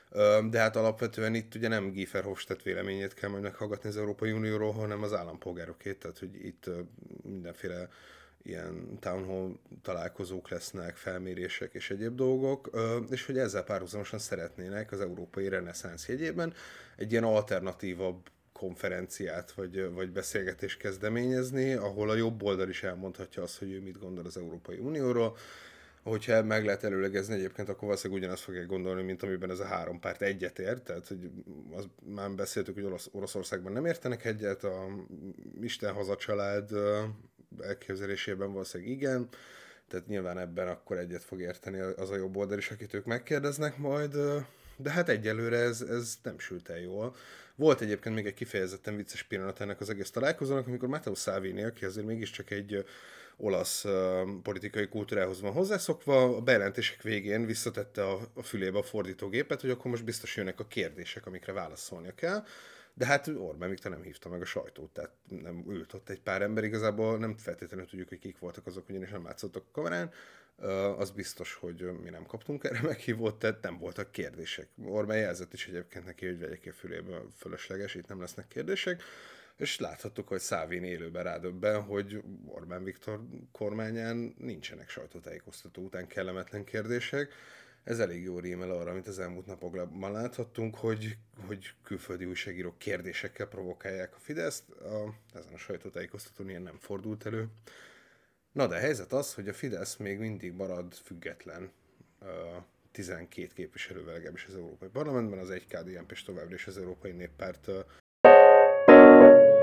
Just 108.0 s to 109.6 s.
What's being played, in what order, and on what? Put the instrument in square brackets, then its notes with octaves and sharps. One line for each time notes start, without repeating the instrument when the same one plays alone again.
[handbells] G#4 C5 D#5 F#5 A5 [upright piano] C#5
[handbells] B3 D4 F#4 A#4 D#5 [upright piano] C#5
[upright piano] C#5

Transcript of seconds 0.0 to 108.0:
De hát alapvetően itt ugye nem Guy Verhofstadt véleményét kell majd meghallgatni az Európai Unióról, hanem az állampolgárokét, tehát hogy itt mindenféle ilyen town hall találkozók lesznek, felmérések és egyéb dolgok, és hogy ezzel párhuzamosan szeretnének az európai reneszánsz jegyében egy ilyen alternatívabb konferenciát vagy, vagy beszélgetést kezdeményezni, ahol a jobb oldal is elmondhatja azt, hogy ő mit gondol az Európai Unióról, hogyha meg lehet előlegezni egyébként, akkor valószínűleg ugyanazt fogják gondolni, mint amiben ez a három párt egyetért, tehát hogy az, már beszéltük, hogy Orosz, Oroszországban nem értenek egyet, a Isten haza család elképzelésében valószínűleg igen, tehát nyilván ebben akkor egyet fog érteni az a jobb oldal is, akit ők megkérdeznek majd, de hát egyelőre ez, ez nem sült el jól. Volt egyébként még egy kifejezetten vicces pillanat ennek az egész találkozónak, amikor Matteo Salvini, aki azért mégiscsak egy olasz politikai kultúrához van hozzászokva, a bejelentések végén visszatette a fülébe a fordítógépet, hogy akkor most biztos jönnek a kérdések, amikre válaszolnia kell. De hát Orbán Viktor nem hívta meg a sajtót, tehát nem ült ott egy pár ember, igazából nem feltétlenül tudjuk, hogy kik voltak azok, ugyanis nem látszottak a kamerán. Az biztos, hogy mi nem kaptunk erre meghívót, tehát nem voltak kérdések. Orbán jelzett is egyébként neki, hogy vegyek ki fülébe fölösleges, itt nem lesznek kérdések és láthattuk, hogy Szávin élőben rádöbben, hogy Orbán Viktor kormányán nincsenek sajtótájékoztató után kellemetlen kérdések, ez elég jó rímel arra, amit az elmúlt napokban láthattunk, hogy, hogy külföldi újságírók kérdésekkel provokálják a Fideszt. A, ezen a sajtótájékoztatón ilyen nem fordult elő. Na de a helyzet az, hogy a Fidesz még mindig marad független 12 képviselővel legalábbis az Európai Parlamentben, az egy KDNP és továbbra is az Európai Néppárt